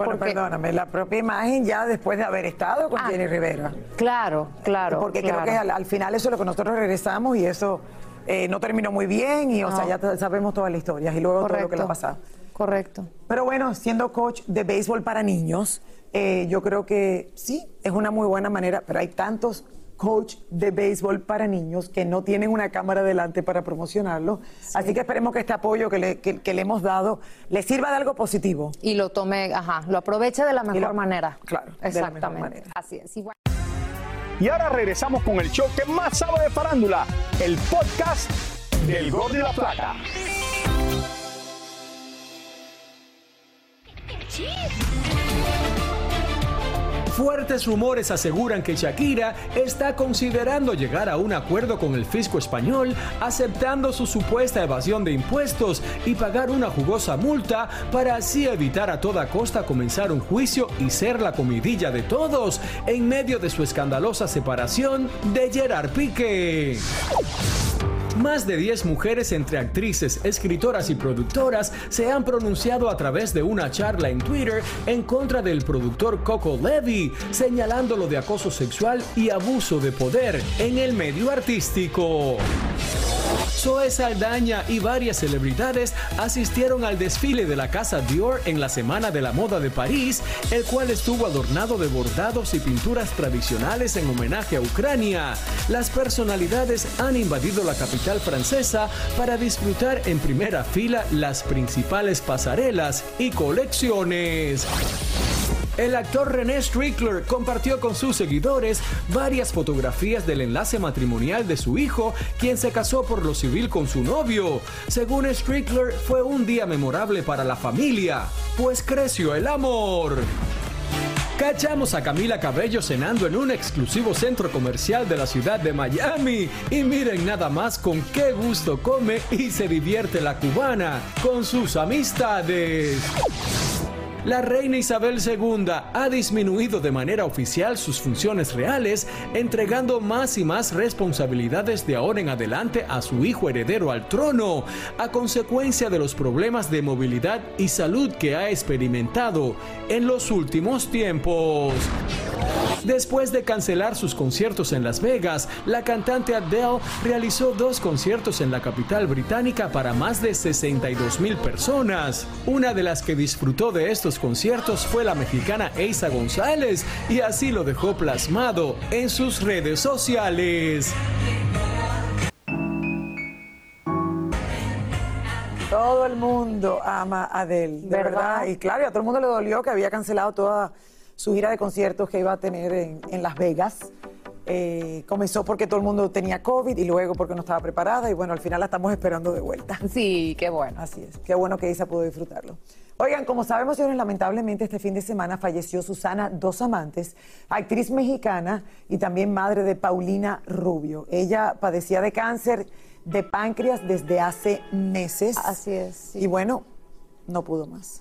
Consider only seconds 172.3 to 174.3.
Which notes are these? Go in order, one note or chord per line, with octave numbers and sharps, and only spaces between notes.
C#2 C#3 E3 E7
D#7
C#7
F#2 E3 C#6